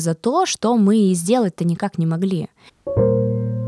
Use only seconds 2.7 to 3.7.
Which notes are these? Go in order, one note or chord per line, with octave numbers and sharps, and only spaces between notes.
C#5
A#2 G3 A#3 A#4 C5